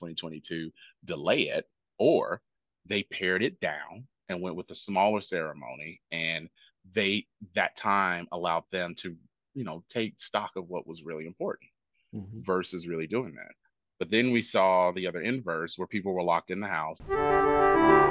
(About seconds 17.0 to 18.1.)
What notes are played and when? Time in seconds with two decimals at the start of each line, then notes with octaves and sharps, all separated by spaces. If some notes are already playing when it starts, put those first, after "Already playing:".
17.09 G4
17.14 D3 A4
17.29 G4
17.44 D3 A4
17.59 G4
17.74 D2 E4
17.89 G4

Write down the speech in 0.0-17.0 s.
2022 delay it, or they pared it down and went with a smaller ceremony. And they, that time allowed them to, you know, take stock of what was really important Mhm. versus really doing that. But then we saw the other inverse where people were locked in the house.